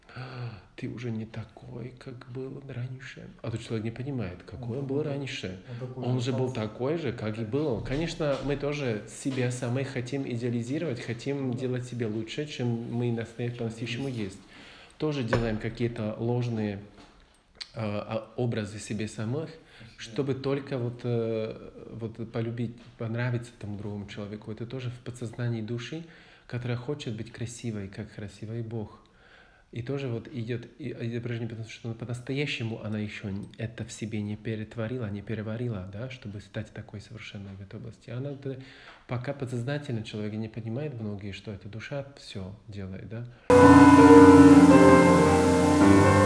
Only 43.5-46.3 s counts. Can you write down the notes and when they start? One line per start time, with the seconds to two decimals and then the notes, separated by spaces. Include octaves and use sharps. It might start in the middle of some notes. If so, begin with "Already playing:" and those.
Already playing: F#2 B2 B4
43.61 D3
43.79 D3
43.98 D3 A#4
44.17 F#2
44.34 D3
44.52 F2
44.70 C3 C5
44.89 F2 C5
45.08 D#3
45.26 F2
45.44 F2
45.63 D3
45.81 G2
45.98 D3
46.05 C5